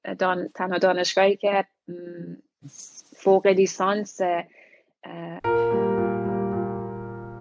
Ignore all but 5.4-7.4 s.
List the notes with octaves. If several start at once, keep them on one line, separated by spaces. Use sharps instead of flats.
A#2 A#4
G3 A#3
A#2
G3 A#3
A#2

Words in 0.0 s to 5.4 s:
دان... تنها دانشگاهی که فوق لیسانس